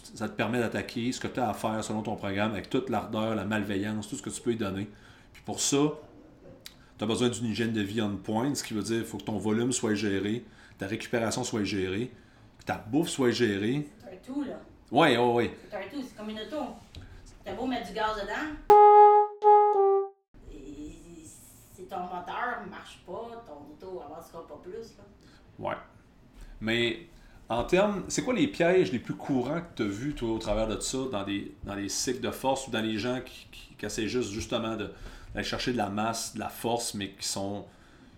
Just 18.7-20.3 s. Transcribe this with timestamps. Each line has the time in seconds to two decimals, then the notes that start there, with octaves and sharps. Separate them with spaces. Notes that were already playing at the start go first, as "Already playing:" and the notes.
Already playing: G#4
19.44 G#4
19.74 G4